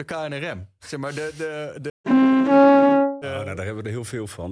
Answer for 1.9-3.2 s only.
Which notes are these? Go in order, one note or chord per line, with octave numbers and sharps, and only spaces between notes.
C4
C#4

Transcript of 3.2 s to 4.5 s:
Oh, nou, daar hebben we er heel veel van.